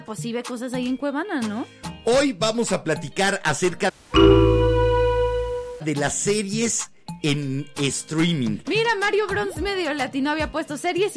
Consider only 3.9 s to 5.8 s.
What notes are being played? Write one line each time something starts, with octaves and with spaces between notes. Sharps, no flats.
A1 D#4 E4 G4 B4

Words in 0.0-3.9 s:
pues sí ve cosas ahí en Cuevana, ¿no? Hoy vamos a platicar acerca